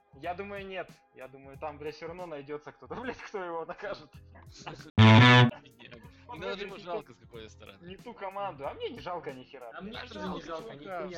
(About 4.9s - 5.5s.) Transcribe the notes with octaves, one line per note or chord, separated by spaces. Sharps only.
A2
B2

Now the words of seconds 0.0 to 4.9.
Я думаю, нет. Я думаю, там, блядь, все равно найдется кто-то, блядь, кто его накажет.